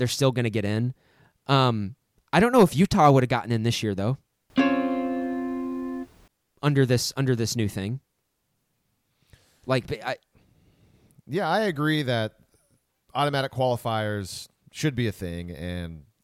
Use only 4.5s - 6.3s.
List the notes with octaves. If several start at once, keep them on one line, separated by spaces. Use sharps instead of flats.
C4 C#4 F4 C5 C#5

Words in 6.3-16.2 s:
under this under this new thing. Like, I, yeah, I agree that automatic qualifiers should be a thing, and